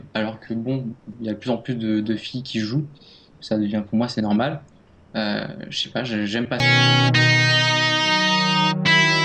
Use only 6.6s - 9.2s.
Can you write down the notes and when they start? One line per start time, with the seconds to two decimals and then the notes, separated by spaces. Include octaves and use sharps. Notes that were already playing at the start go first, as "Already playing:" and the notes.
Already playing: B2 D#3 C#4
7.15 D#4
8.01 D#3 F#3
8.87 E4